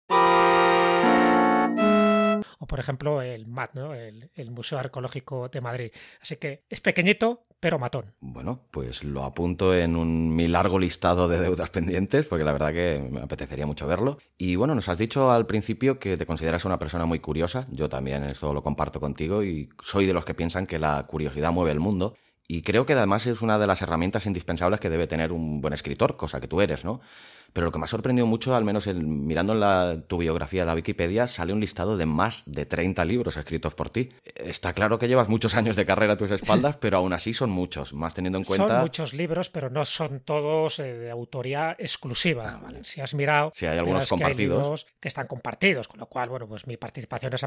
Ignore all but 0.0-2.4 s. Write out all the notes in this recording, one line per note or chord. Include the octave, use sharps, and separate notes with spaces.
F3 G4 A#4 B5 D6 D#6
A#3 C#4 D4 A4 F#5 A#6
G#3 E5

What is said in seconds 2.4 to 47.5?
o, por ejemplo, el MAT, ¿no? el, el Museo Arqueológico de Madrid. Así que es pequeñito, pero matón. Bueno, pues lo apunto en un mi largo listado de deudas pendientes, porque la verdad que me apetecería mucho verlo. Y bueno, nos has dicho al principio que te consideras una persona muy curiosa. Yo también esto lo comparto contigo y soy de los que piensan que la curiosidad mueve el mundo. Y creo que además es una de las herramientas indispensables que debe tener un buen escritor, cosa que tú eres, ¿no? Pero lo que me ha sorprendido mucho, al menos en, mirando en la, tu biografía de la Wikipedia, sale un listado de más de 30 libros escritos por ti. Está claro que llevas muchos años de carrera a tus espaldas, pero aún así son muchos, más teniendo en cuenta... Son muchos libros, pero no son todos eh, de autoría exclusiva. Ah, vale. Si has mirado... Si hay algunos compartidos. Que, hay libros que están compartidos, con lo cual, bueno, pues mi participación es a